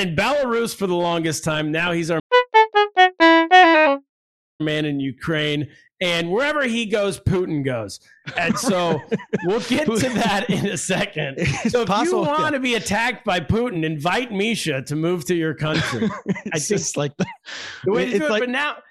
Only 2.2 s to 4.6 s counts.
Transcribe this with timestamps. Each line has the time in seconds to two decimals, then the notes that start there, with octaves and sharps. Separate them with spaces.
2.33 B4
2.55 A4
2.76 G#4
2.98 F#4
3.21 E4
3.52 F#4
3.64 E4
3.75 D#4
3.87 C#4